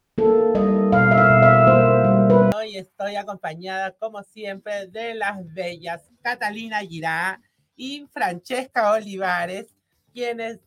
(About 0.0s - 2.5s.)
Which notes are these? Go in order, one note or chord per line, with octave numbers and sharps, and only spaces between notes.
A#3 A4
G3 D#5
B2 F5
E5
F5
B2
E5
A#3 C5
G3
B4